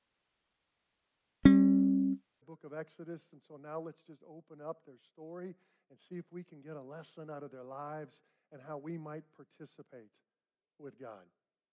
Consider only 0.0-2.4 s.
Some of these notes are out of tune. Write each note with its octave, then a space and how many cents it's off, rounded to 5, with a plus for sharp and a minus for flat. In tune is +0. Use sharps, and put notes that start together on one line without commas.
G3 +0 C#4 -40